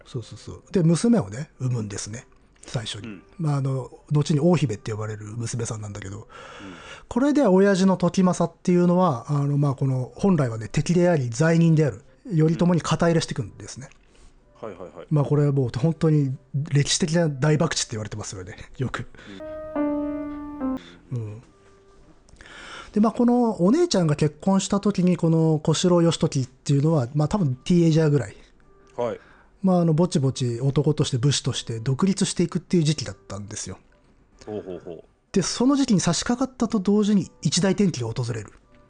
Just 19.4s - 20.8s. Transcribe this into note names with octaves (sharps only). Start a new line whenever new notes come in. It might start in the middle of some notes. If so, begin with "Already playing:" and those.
Already playing: D#4
D4
C4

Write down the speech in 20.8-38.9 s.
うん。で、まあ、このお姉ちゃんが結婚した時に、この小四郎義時っていうのは、まあ、多分ティーエイジャーぐらい。はい。まあ、あの、ぼちぼち男として武士として独立していくっていう時期だったんですよ。ほうほうほう。で、その時期に差し掛かったと同時に一大転機が訪れる。